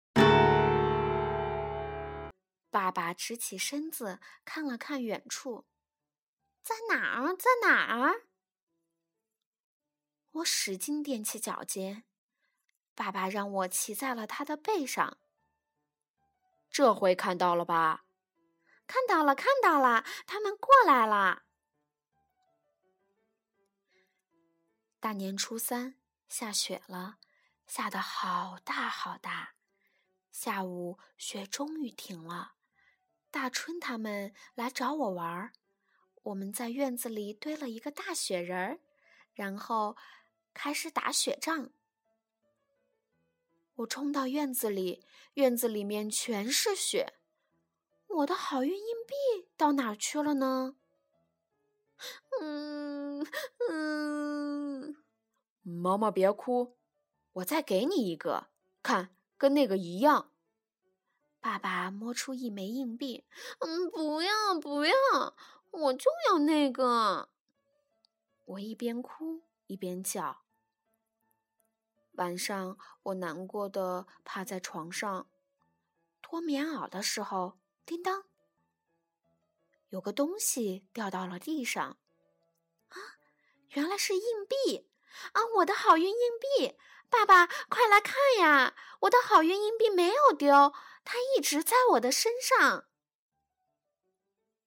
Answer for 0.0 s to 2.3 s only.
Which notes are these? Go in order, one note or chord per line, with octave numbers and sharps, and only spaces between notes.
D2 A2 G#3 F#4 A4 A#4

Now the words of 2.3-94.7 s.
爸爸直起身子看了看远处，在哪儿？在哪儿？我使劲踮起脚尖，爸爸让我骑在了他的背上。这回看到了吧？看到了，看到了，他们过来了。大年初三下雪了，下得好大好大。下午雪终于停了，大春他们来找我玩儿。我们在院子里堆了一个大雪人儿，然后开始打雪仗。我冲到院子里，院子里面全是雪。我的好运硬币到哪儿去了呢？嗯嗯，毛毛别哭，我再给你一个，看，跟那个一样。爸爸摸出一枚硬币，嗯，不要不要，我就要那个。我一边哭一边叫。晚上，我难过的趴在床上脱棉袄的时候，叮当，有个东西掉到了地上。啊，原来是硬币啊！我的好运硬币。爸爸，快来看呀！我的好运硬币没有丢，它一直在我的身上。